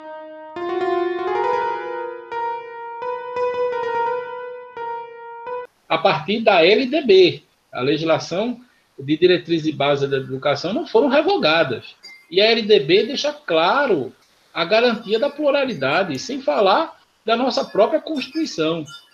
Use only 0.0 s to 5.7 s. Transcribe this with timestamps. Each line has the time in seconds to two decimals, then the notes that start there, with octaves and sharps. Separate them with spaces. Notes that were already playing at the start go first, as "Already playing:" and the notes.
Already playing: D#4
0.56 F4
0.69 F#4
0.81 F4
1.19 F#4
1.27 G#4
1.35 A#4
1.44 B4
1.53 A#4
1.62 B4
2.32 A#4
3.02 B4
3.36 B4
3.54 B4
3.72 A#4
3.83 A#4
3.95 A#4
4.06 B4
4.77 A#4
5.47 B4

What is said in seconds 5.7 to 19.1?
a partir da LDB. A legislação de diretrizes e bases da educação não foram revogadas. E a LDB deixa claro a garantia da pluralidade, sem falar da nossa própria Constituição,